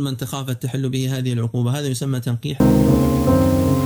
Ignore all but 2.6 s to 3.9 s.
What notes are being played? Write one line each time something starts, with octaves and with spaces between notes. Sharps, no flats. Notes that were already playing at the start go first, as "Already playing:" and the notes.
Already playing: C#2 C3 D#3 C4
D#2 C#3
F#2 D#3 C4
C#3